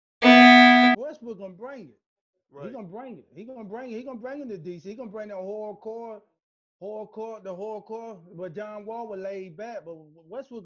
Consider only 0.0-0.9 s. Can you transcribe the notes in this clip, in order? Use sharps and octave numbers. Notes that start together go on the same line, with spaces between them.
B3 E4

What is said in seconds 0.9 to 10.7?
Westbrook gonna bring it. He Right. gonna bring it. He gonna bring it. He gonna bring it to DC. He gonna bring that hardcore, hardcore, the whole hardcore. But John Wall was laid back. But Westbrook